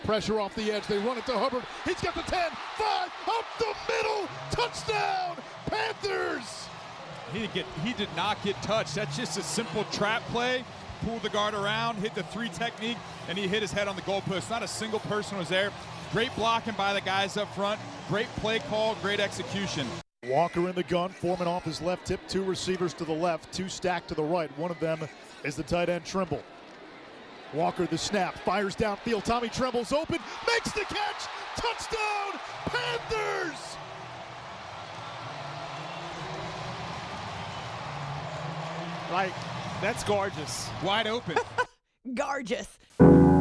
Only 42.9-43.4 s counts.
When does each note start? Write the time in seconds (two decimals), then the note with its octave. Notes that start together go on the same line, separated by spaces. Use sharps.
43.00 E2 C#3 F#3 B4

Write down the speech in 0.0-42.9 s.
Pressure off the edge. They run it to Hubbard. He's got the 10, 5, up the middle. Touchdown, Panthers. He did, get, he did not get touched. That's just a simple trap play. Pulled the guard around, hit the three technique, and he hit his head on the goalpost. Not a single person was there. Great blocking by the guys up front. Great play call, great execution. Walker in the gun, Foreman off his left tip, two receivers to the left, two stacked to the right. One of them is the tight end Tremble. Walker the snap, fires downfield. Tommy Tremble's open, makes the catch. Touchdown, Panthers! Like, that's gorgeous. Wide open. gorgeous.